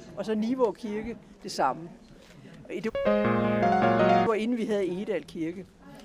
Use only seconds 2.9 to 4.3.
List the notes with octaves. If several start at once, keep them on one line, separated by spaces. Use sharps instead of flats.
C#5
G#3 C5 D#5
A#2
G#3
F#3 F5
F#5
A#2 C#5 F5
F#3 D#5
F5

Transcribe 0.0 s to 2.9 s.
og så Nivå Kirke det samme. Det